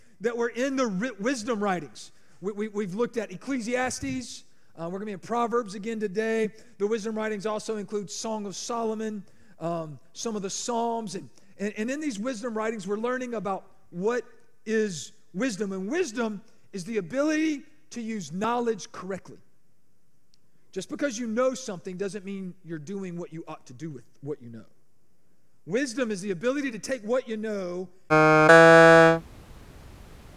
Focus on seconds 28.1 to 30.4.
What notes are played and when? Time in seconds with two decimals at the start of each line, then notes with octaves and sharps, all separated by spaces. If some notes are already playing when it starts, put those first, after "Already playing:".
Already playing: D#3
28.49 E3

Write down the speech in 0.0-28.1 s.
that we're in the wisdom writings. We, have we, looked at Ecclesiastes. Uh, we're going to be in Proverbs again today. The wisdom writings also include Song of Solomon, um, some of the Psalms. And, and, and in these wisdom writings, we're learning about what is wisdom. And wisdom is the ability to use knowledge correctly. Just because you know something doesn't mean you're doing what you ought to do with what you know. Wisdom is the ability to take what you know